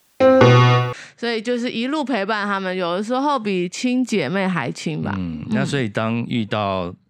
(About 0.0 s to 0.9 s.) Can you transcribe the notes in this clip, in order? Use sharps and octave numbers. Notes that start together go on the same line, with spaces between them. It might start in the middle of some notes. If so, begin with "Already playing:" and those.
C4
B2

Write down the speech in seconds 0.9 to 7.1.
所以就是一路陪伴他们。有的时候比亲姐妹还亲吧。嗯，那所以当遇到